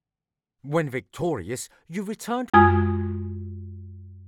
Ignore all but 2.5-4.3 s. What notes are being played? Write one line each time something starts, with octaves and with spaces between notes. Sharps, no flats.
F#2 G#3 F4 G#5 D#6 G#6